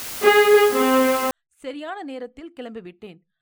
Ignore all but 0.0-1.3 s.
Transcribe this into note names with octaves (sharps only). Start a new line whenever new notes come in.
G#4
C4